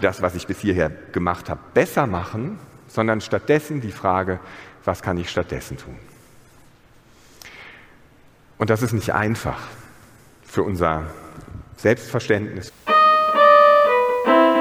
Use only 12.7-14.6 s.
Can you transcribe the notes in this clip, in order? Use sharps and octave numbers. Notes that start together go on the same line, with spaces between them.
D#5
D5 D#5
B4
C4 E4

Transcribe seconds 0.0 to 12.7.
das, was ich bis hierher gemacht habe, besser machen, sondern stattdessen die Frage, was kann ich stattdessen tun? Und das ist nicht einfach für unser Selbstverständnis,